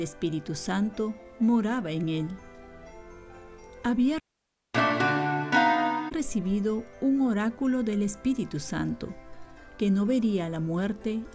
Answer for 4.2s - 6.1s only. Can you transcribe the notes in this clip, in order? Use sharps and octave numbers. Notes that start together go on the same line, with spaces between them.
A#2 A3 D4 E5
D3 F#4
B3 D#4 F5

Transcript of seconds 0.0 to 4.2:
Espíritu Santo moraba en él. Había